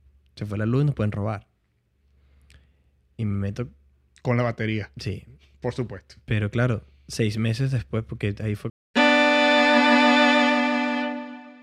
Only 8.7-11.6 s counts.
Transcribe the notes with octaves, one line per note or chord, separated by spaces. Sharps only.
B3 D4